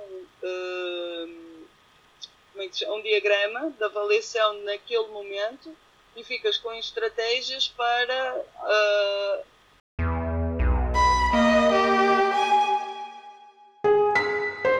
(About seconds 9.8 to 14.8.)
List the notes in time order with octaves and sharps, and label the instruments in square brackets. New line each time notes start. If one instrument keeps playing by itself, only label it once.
[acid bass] E2
B1
[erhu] B5
[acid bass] A#3 [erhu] D#5
[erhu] G4
G#5
[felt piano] G#4
B6
C5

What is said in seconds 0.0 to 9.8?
uh, é um diagrama de avaliação naquele momento e ficas com estratégias para uh,